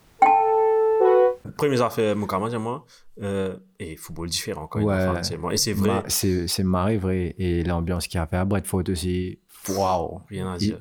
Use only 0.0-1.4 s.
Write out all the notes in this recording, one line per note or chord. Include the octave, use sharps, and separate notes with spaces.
A4 G5 A5
F#4 B4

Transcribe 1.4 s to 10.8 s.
premières affaires, mon camarade, moi, euh, et football différent quand Ouais. c'est. Et c'est vrai, c'est c'est marré vrai et l'ambiance qu'il y a fait à Bradford aussi waouh rien à dire.